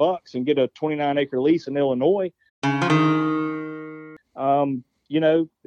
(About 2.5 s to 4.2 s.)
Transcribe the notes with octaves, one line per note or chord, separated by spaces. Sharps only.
C#3
F3
D#3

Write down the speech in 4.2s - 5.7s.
Um, you know,